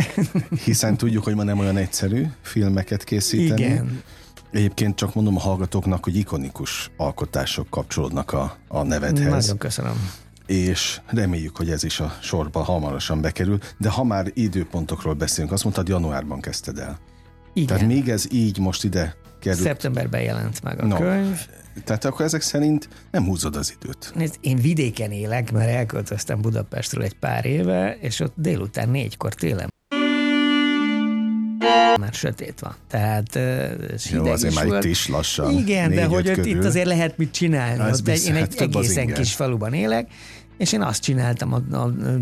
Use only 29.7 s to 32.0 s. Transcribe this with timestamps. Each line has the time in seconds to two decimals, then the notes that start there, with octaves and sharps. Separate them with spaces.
29.92 B3 D4 F#4
30.76 A3
31.62 A#3 F4 A#4 G#5 A5 B5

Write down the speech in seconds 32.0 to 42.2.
már sötét van. Tehát és Jó, azért már itt is lassan. Igen, de négy-öt hogy ott körül. itt azért lehet mit csinálni. Az Ott egy, én biztos, egy hát egészen kis faluban élek, és én azt csináltam a, a,